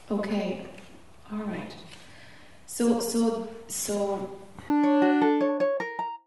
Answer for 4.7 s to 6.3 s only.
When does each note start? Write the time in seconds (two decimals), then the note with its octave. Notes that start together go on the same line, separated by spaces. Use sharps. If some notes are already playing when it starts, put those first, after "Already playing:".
Already playing: D4
4.83 C#5
5.02 F#4
5.21 A4
5.41 C#5
5.60 C#5
5.80 A#4
5.99 A#5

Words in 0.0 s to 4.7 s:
Okay. All right. So so so